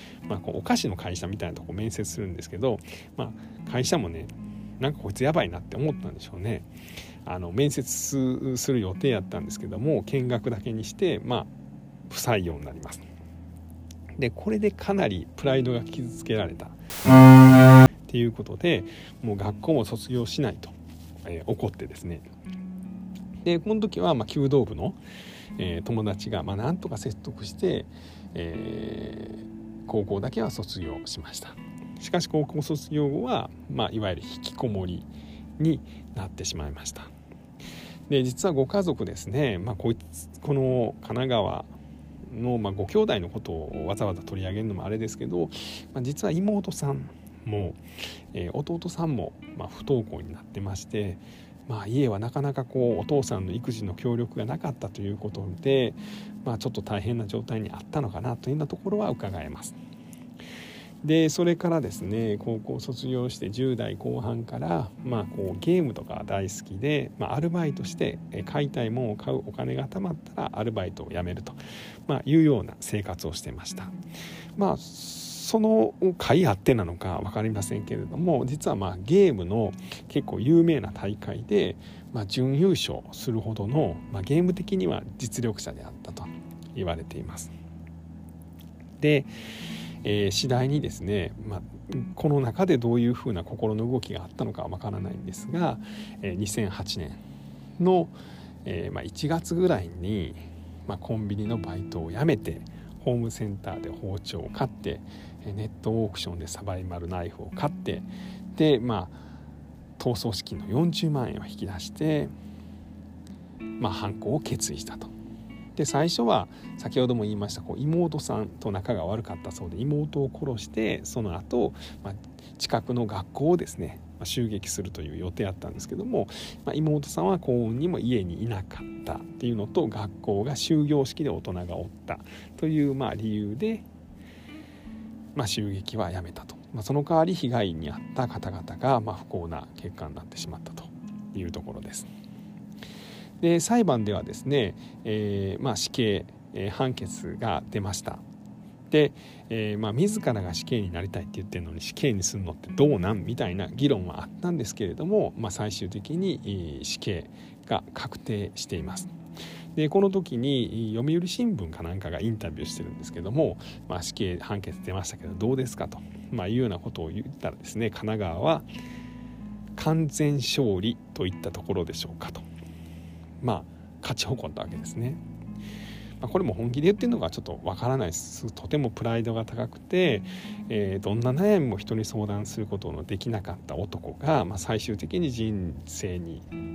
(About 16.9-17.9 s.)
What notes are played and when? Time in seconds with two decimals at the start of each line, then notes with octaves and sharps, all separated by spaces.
17.06 C3
17.51 C3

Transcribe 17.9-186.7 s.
ていうことでもう学校も卒業しないと、えー、怒ってですね。でこの時はま弓道部の、えー、友達がまあなんとか説得して、えー、高校だけは卒業しました。しかし高校卒業後は、まあ、いわゆる引きこもりになってしまいました。で実はご家族ですね、まあ、こいつこの神奈川の、まあ、ご兄弟のことをわざわざ取り上げるのもあれですけど、まあ、実は妹さんも、えー、弟さんも、まあ、不登校になってまして、まあ、家はなかなかこうお父さんの育児の協力がなかったということで、まあ、ちょっと大変な状態にあったのかなというようなところは伺えます。でそれからですね高校卒業して10代後半から、まあ、こうゲームとか大好きで、まあ、アルバイトして買いたいものを買うお金が貯まったらアルバイトを辞めると、まあ、いうような生活をしてました。まあその甲斐あってなのか分かりませんけれども実はまあゲームの結構有名な大会で、まあ、準優勝するほどの、まあ、ゲーム的には実力者であったと言われています。でえー、次第にですね、まあ、この中でどういうふうな心の動きがあったのかはわからないんですが、えー、2008年 の、えーまあ、1月ぐらいに、まあ、コンビニのバイトを辞めてホームセンターで包丁を買ってネットオークションでサバイバルナイフを買ってでまあ 逃走資金の40万円を引き出して まあ犯行を決意したと。で最初は先ほども言いましたこう妹さんと仲が悪かったそうで妹を殺してその後、まあ近くの学校をですねま襲撃するという予定あったんですけども、まあ、妹さんは幸運にも家にいなかったっていうのと学校が終業式で大人がおったというまあ理由で、まあ、襲撃はやめたと、まあ、その代わり被害に遭った方々がまあ不幸な結果になってしまったというところです。で裁判ではですね、えーまあ、死刑、えー、判決が出ました。で、えー、まあ、自らが死刑になりたいって言ってるのに死刑にするのってどうなんみたいな議論はあったんですけれども、まあ、最終的に死刑が確定しています。でこの時に読売新聞かなんかがインタビューしてるんですけども、まあ、死刑判決出ましたけどどうですかと、まあ、いうようなことを言ったらですね神奈川は完全勝利といったところでしょうかとまあ勝ち誇ったわけですね。まあ、これも本気で言ってるのかちょっとわからないですとてもプライドが高くて、えー、どんな悩みも人に相談することのできなかった男が、まあ、最終的に人生に